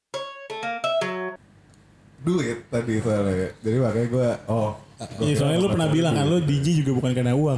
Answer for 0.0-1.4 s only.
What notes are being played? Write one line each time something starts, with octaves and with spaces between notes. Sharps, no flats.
C#5
A3
A#3
E5
F#3